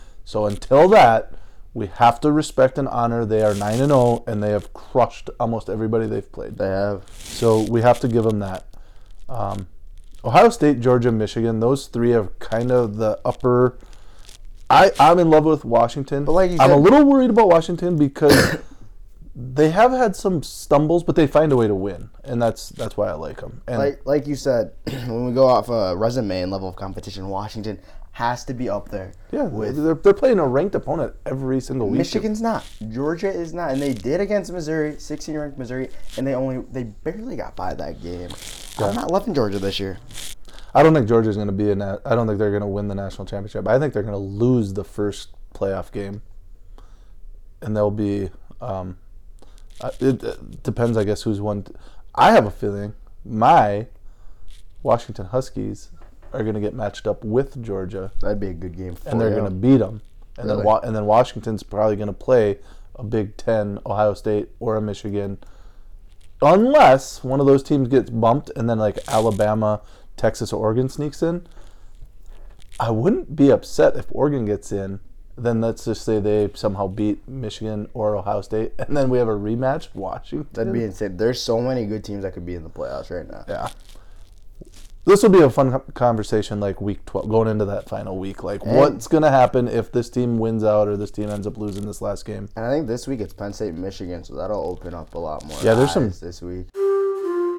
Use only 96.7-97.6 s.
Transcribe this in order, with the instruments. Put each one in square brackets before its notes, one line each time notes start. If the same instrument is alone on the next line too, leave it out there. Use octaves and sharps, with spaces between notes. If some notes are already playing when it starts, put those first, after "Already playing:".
[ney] G4
G4
F4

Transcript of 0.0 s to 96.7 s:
So until that, we have to respect and honor. They are nine and zero, and they have crushed almost everybody they've played. They have. So we have to give them that. Um, Ohio State, Georgia, Michigan, those three are kind of the upper. I, I'm in love with Washington. But like you I'm a little worried about Washington because they have had some stumbles, but they find a way to win, and that's that's why I like them. And Like like you said, when we go off a resume and level of competition, Washington has to be up there. yeah, with they're, they're playing a ranked opponent every single week. Michigan's not. Georgia is not, and they did against Missouri, 16 ranked Missouri, and they only they barely got by that game. I'm not loving Georgia this year. I don't think Georgia's going to be in that. I don't think they're going to win the national championship. I think they're going to lose the first playoff game, and they'll be. Um, it, it depends, I guess, who's won. I have a feeling my Washington Huskies are going to get matched up with Georgia, That'd be a good game. For and they're going to beat them. And then, Wa- and then Washington's probably going to play a Big Ten, Ohio State, or a Michigan, unless one of those teams gets bumped, and then like Alabama, Texas, or Oregon sneaks in. I wouldn't be upset if Oregon gets in. Then let's just say they somehow beat Michigan or Ohio State, and then we have a rematch. Washington. That'd be insane. There's so many good teams that could be in the playoffs right now. yeah. This will be a fun conversation like week 12 going into that final week. Like And- what's going to happen if this team wins out or this team ends up losing this last game? And I think this week it's Penn State, Michigan, so that'll open up a lot more. Yeah, there's some- this week.